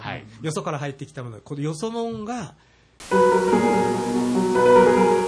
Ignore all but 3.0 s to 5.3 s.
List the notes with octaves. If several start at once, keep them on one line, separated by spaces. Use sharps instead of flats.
F#3 B4
F#3 A#4
A#4
A#2 G#4
F#3 A#4
B2
B2
F#3
B2 B4
B4
F#3 A#4
G#4
F#3 A#4